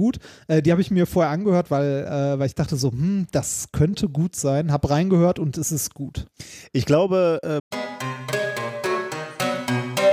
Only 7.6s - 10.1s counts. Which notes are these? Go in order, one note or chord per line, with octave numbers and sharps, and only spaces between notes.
G#3 B3
C3
D#3
G#3
A#2
F#3 A3
D#3
F#3 B3
B2
G3 C4